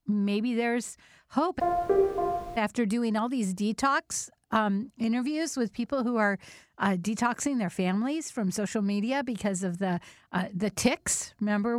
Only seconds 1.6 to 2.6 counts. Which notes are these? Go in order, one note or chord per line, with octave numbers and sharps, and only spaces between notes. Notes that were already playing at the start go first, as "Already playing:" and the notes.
F4
G4
F4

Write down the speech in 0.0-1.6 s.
maybe there's hope